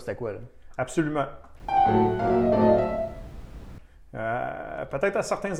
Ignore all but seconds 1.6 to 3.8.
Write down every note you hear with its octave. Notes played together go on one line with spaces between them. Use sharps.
G5
F#5
A2 F#3 A3
A#2 F#3 A#3 F5
E5
D#5
A2 F#3 A3 C4 D5
D#5
F5
E5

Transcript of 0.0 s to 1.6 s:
c'était quoi, là. Absolument.